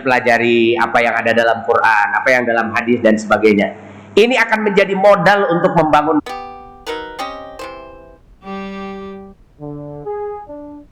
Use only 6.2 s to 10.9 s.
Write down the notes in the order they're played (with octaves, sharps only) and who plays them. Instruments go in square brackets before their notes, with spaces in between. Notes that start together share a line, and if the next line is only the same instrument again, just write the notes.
[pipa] B3 G4
F#3 D#4 A#4 B4
C4 C#4 G4 D#5
C3 E3 C5
[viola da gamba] G3 G4
[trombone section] D3
G#4
D4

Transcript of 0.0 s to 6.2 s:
pelajari apa yang ada dalam Quran apa yang dalam hadis dan sebagainya. Ini akan menjadi modal untuk membangun